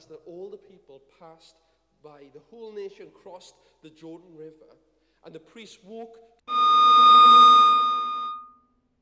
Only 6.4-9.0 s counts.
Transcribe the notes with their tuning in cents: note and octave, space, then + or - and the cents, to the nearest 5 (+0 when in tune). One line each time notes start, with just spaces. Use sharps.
D#6 -25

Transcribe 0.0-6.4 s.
that all the people passed by. The whole nation crossed the Jordan River. And the priests walked